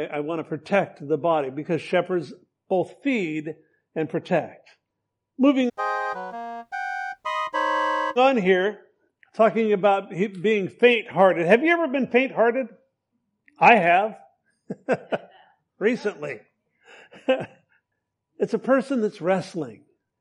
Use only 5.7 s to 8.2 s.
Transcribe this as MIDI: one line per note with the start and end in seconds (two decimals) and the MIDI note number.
5.78 6.12 68
5.78 6.12 72
5.78 6.12 75
5.78 6.12 79
6.14 6.30 54
6.14 6.30 71
6.32 6.61 58
6.72 7.12 78
6.72 7.12 79
7.25 7.47 75
7.25 7.47 83
7.25 7.47 84
7.25 7.47 87
7.54 8.10 63
7.54 8.10 72
7.54 8.10 73
7.54 8.10 83